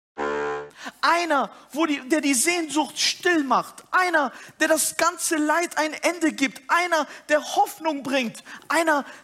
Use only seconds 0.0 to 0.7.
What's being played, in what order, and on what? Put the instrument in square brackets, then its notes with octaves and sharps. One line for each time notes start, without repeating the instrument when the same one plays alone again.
[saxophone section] D2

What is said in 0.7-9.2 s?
Einer, die, der die Sehnsucht still macht. Einer, der das ganze Leid ein Ende gibt. Einer, der Hoffnung bringt. Einer,